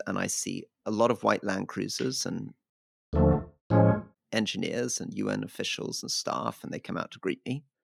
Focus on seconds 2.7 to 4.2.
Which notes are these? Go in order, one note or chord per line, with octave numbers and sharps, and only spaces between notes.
D#2 D3 F3 A3
A2 F3 G#3 C#4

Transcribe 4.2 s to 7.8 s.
engineers and UN officials and staff, and they come out to greet me.